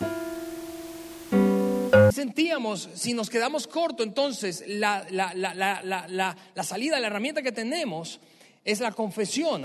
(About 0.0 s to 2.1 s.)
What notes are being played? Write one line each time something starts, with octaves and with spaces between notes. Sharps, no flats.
E4 F4
G3 B3 C#4
G#2 C5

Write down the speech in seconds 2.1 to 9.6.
sentíamos, si nos quedamos cortos, entonces la, la, salida, la herramienta que tenemos es la confesión